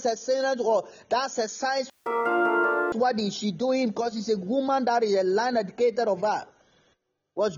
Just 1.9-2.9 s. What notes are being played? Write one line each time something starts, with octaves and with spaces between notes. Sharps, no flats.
A#3 E5
D4 F4 F5
A3 E5
D4 F4